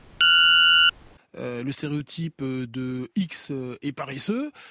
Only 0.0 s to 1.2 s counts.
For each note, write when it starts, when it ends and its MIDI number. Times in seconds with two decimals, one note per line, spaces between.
0.21 0.89 89
0.21 0.89 90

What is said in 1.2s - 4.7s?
Euh, le stéréotype euh, de X euh, est paresseux,